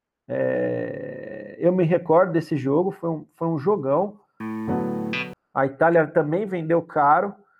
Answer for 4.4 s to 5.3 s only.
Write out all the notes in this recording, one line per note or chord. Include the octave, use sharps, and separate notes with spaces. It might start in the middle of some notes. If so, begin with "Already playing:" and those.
Already playing: A2
D3 F#3 B3
B2